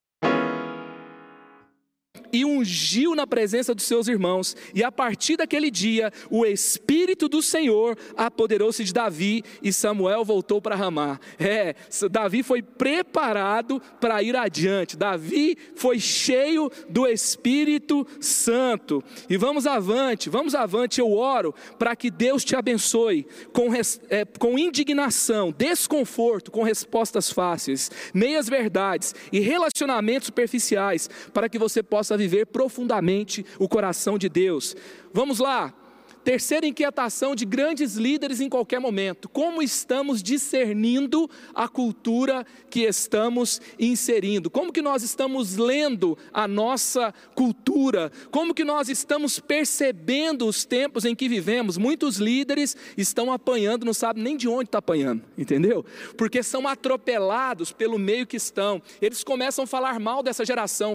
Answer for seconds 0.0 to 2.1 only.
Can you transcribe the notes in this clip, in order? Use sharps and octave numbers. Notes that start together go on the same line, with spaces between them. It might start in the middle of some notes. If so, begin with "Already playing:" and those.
D#3 E3 G#3 B3 C#4 F4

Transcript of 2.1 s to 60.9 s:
e ungiu na presença dos seus irmãos E a partir daquele dia, o Espírito do Senhor apoderou-se de Davi e Samuel voltou para Ramá. É, Davi foi preparado para ir adiante. Davi foi cheio do Espírito Santo. E vamos avante, vamos avante. Eu oro para que Deus te abençoe com, é, com indignação, desconforto, com respostas fáceis, meias verdades e relacionamentos superficiais, para que você possa viver profundamente o coração de Deus. Vamos lá. Terceira inquietação de grandes líderes em qualquer momento: como estamos discernindo a cultura que estamos inserindo? Como que nós estamos lendo a nossa cultura? Como que nós estamos percebendo os tempos em que vivemos? Muitos líderes estão apanhando, não sabem nem de onde está apanhando, entendeu? Porque são atropelados pelo meio que estão. Eles começam a falar mal dessa geração.